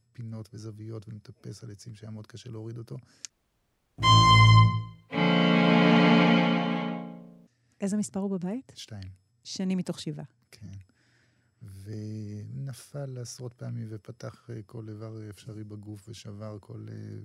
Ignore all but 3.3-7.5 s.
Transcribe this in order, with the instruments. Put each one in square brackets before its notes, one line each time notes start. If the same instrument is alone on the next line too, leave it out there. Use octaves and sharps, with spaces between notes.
[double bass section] A1 [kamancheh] C6
[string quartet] D3 F3 G#3 A#3 C4 C#4